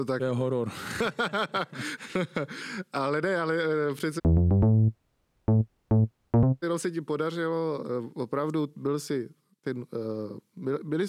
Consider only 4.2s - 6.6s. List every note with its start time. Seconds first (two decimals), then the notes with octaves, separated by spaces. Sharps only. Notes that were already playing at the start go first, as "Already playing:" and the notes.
4.25 E2
4.37 F2
4.51 G2
4.62 A2
5.48 A2
5.91 A2
6.34 A#2
6.43 C3